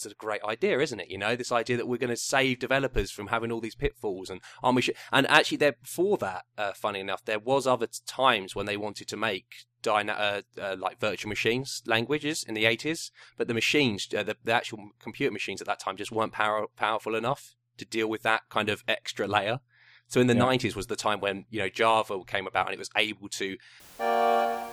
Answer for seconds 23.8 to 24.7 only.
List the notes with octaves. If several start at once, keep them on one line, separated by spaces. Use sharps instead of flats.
A#3 F#4 D5 G5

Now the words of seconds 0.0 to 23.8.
a great idea, isn't it? You know, this idea that we're going to save developers from having all these pitfalls, and oh, we. And actually, there before that, uh, funny enough, there was other times when they wanted to make dyna- uh, uh, like virtual machines languages in the eighties, but the machines, uh, the, the actual computer machines at that time, just weren't power- powerful enough to deal with that kind of extra layer. So in the Yeah. 90s was the time when, you know, Java came about and it was able to,